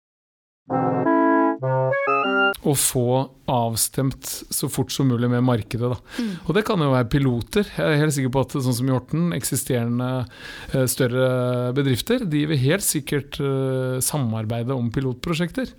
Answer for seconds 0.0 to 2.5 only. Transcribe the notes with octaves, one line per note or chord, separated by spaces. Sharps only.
D2 G#2 B2 D3 E3 C4
A3 C#4 E4
C3
C#5
C#3 G#4 D#6 E6
G3 C4 F6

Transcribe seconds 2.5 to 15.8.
og få avstemt så fort som mulig med markedet. Da. Mm. Og det kan jo være piloter. Jeg er helt sikker på at sånn som i Horten, eksisterende uh, større bedrifter, de vil helt sikkert uh, samarbeide om pilotprosjekter.